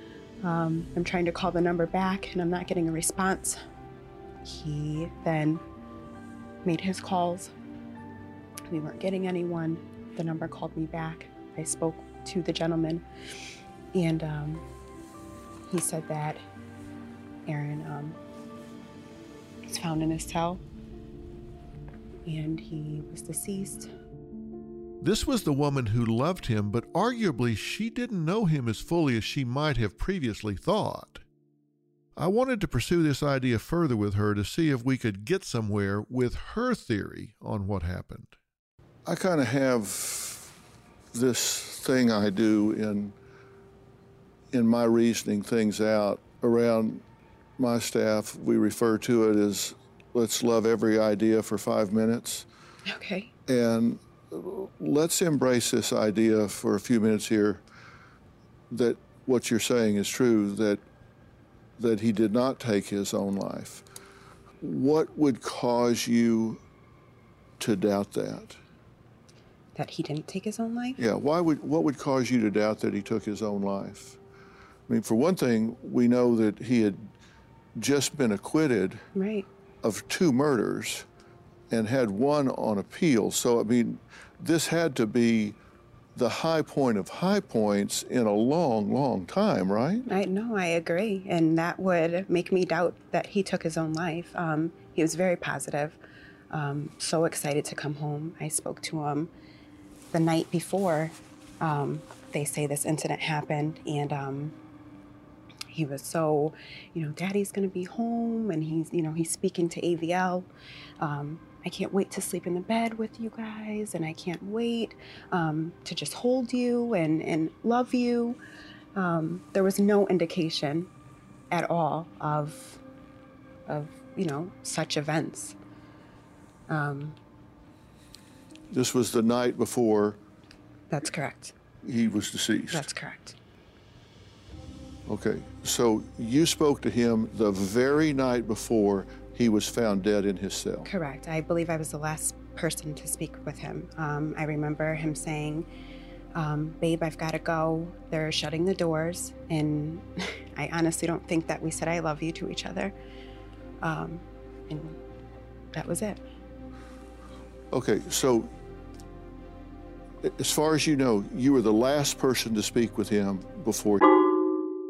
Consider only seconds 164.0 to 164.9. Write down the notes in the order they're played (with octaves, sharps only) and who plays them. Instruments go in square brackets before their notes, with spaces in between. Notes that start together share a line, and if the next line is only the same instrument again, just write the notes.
[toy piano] D4 D#4 F#4 G4 C5 D6